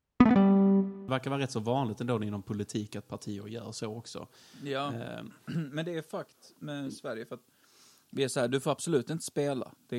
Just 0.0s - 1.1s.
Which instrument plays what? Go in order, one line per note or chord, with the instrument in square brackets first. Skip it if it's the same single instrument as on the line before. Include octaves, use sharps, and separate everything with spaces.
[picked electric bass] B3
A3
B3
G3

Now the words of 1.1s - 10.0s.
verkar vara rätt så vanligt ändå inom politik att partier gör så också. Ja, Ehm, men det är fakt med Sverige för att vi är så här, du får absolut inte spela. Det